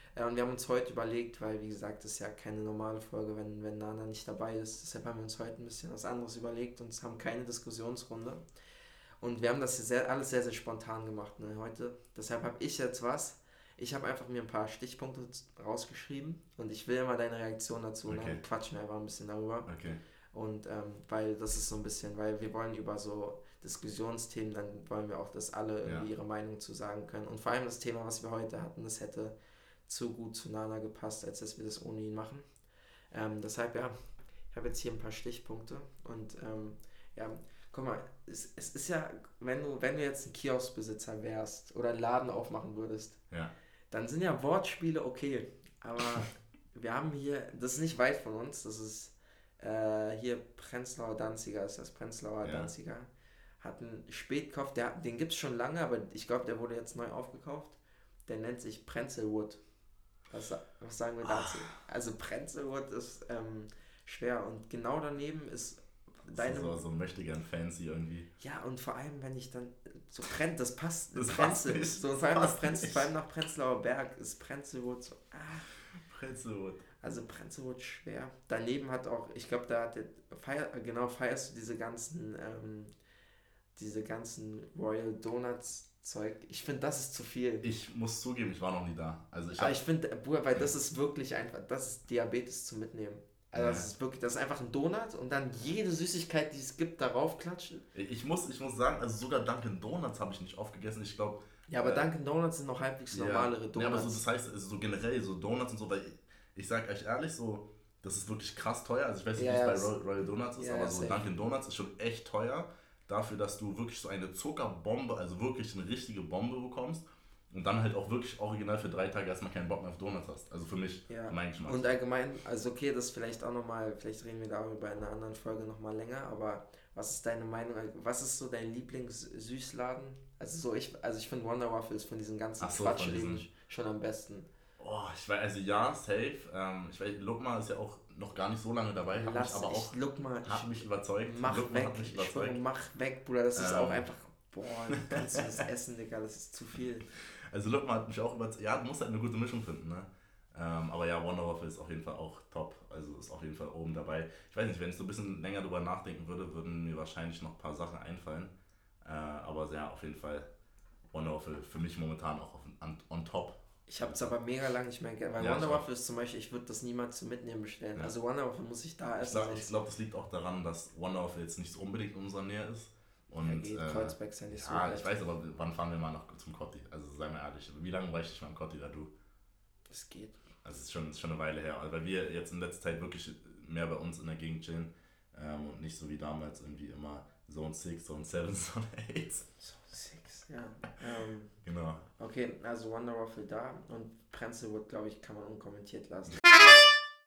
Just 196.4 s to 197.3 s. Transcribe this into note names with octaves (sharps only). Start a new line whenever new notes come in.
F4
E4
G#4
D5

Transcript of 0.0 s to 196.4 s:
Äh, und wir haben uns heute überlegt, weil wie gesagt, das ist ja keine normale Folge, wenn, wenn Nana nicht dabei ist. Deshalb haben wir uns heute ein bisschen was anderes überlegt und haben keine Diskussionsrunde. Und wir haben das sehr, alles sehr, sehr spontan gemacht ne, heute. Deshalb habe ich jetzt was. Ich habe einfach mir ein paar Stichpunkte rausgeschrieben und ich will immer deine Reaktion dazu okay. und dann quatschen wir einfach ein bisschen darüber. Okay. Und ähm, weil das ist so ein bisschen, weil wir wollen über so Diskussionsthemen, dann wollen wir auch, dass alle irgendwie ja. ihre Meinung zu sagen können. Und vor allem das Thema, was wir heute hatten, das hätte zu gut zu Nana gepasst, als dass wir das ohne ihn machen. Ähm, deshalb, ja, ich habe jetzt hier ein paar Stichpunkte und ähm, ja, guck mal, es, es ist ja, wenn du, wenn du jetzt ein Kioskbesitzer wärst oder einen Laden aufmachen würdest, ja. dann sind ja Wortspiele okay. Aber wir haben hier, das ist nicht weit von uns, das ist äh, hier Prenzlauer Danziger ist das, Prenzlauer ja. Danziger, hat einen Spätkauf, der, den gibt es schon lange, aber ich glaube, der wurde jetzt neu aufgekauft. Der nennt sich Prenzelwood. Was, was sagen wir dazu? Oh. Also Prenzelwood ist ähm, schwer und genau daneben ist deine. So, so möchte gern fancy irgendwie. Ja, und vor allem, wenn ich dann so brennt, das passt. Das Prenzel, passt so, vor allem, nach Prenzel, vor allem nach Prenzlauer Berg ist Prenzelwood so. Ah. Prenzelwood. Also Prenzelwood schwer. Daneben hat auch, ich glaube, da hat der, feier, genau, feierst du diese ganzen, ähm, diese ganzen Royal Donuts Zeug. Ich finde, das ist zu viel. Ich muss zugeben, ich war noch nie da. Also ich Aber ich finde, weil das ist wirklich einfach, das ist Diabetes zu mitnehmen. Also das ist wirklich, das ist einfach ein Donut und dann jede Süßigkeit, die es gibt, darauf klatschen. Ich muss, ich muss sagen, also sogar Dunkin' Donuts habe ich nicht oft gegessen. Ich glaube. Ja, aber äh, Dunkin' Donuts sind noch halbwegs normalere Donuts. Ja, aber so, das heißt, also so generell so Donuts und so, weil ich, ich sage euch ehrlich, so das ist wirklich krass teuer. Also ich weiß nicht, ja, wie es bei Royal, Donuts ist, ja, aber so Dunkin' Donuts ist schon echt teuer dafür, dass du wirklich so eine Zuckerbombe, also wirklich eine richtige Bombe bekommst und dann halt auch wirklich original für drei Tage erstmal keinen Bock mehr auf Donuts hast. Also für mich, ja. meinen Geschmack. Und allgemein, also okay, das vielleicht auch nochmal, vielleicht reden wir darüber in einer anderen Folge nochmal länger, aber was ist deine Meinung, was ist so dein Lieblings-Süßladen? Also so, ich, also ich finde Wonder Waffles von diesen ganzen so, Quatschläden schon am besten. Oh, ich weiß, also ja, safe. Ähm, ich weiß, Lukma ist ja auch noch gar nicht so lange dabei, hat Lass mich aber auch Lukma, hat mich überzeugt. Mach Lukma weg, mich überzeugt. Schwöre, mach weg, Bruder, das ist ähm, auch einfach, boah, du kannst das essen, Digga, das ist zu viel. Also Lukma hat mich auch überzeugt, ja, du musst halt eine gute Mischung finden, ne? Ähm, aber ja, Wonder Waffle ist auf jeden Fall auch top, also ist auf jeden Fall oben dabei. Ich weiß nicht, wenn ich so ein bisschen länger drüber nachdenken würde, würden mir wahrscheinlich noch ein paar Sachen einfallen. Äh, aber ja, auf jeden Fall Wonder Waffle für mich momentan auch on, on top. Ich habe es aber mega lange nicht mehr gegessen. Weil ja, Wonder Waffle ist zum Beispiel, ich würde das niemals zum Mitnehmen bestellen. Ja. Also Wonder Waffle muss ich da essen. Ich glaube, glaub, das liegt auch daran, dass Wonder Waffle jetzt nicht so unbedingt in unserer Nähe ist. Und, ja, geht, äh, Kreuzberg ist ja nicht so. Ja, ich weiß, aber wann fahren wir mal noch zum Kotti? Also sei mal ehrlich, wie lange bräuchte ich mal im Kotti da du? Es geht. Also es ist schon, ist schon eine Weile her. Also, weil wir jetzt in letzter Zeit wirklich mehr bei uns in der Gegend chillen ähm, und nicht so wie damals irgendwie immer Zone 6, Zone 7, Zone 8. Zone 6, ja. Ähm, genau. Okay, also Wonder Waffle da und Prenzlwood, glaube ich, kann man unkommentiert lassen.